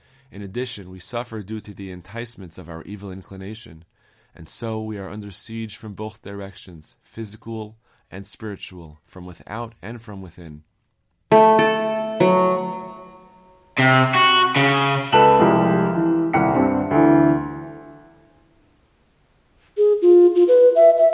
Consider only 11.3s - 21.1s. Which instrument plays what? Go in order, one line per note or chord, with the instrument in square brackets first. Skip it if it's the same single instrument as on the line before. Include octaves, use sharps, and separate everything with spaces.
[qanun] A3
A4
F#3
[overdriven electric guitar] C3
F#4
C#3
[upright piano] C#2 A4 B4 A5 E7 F#7
C2 F3 G3 G#3
E3
D#1 C2 F#5 C#7
G2 C4 D4
D2 D3 E3
[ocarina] G#4
F4
F4
B4
E5
E5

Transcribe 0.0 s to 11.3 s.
In addition, we suffer due to the enticements of our evil inclination, and so we are under siege from both directions, physical and spiritual, from without and from within.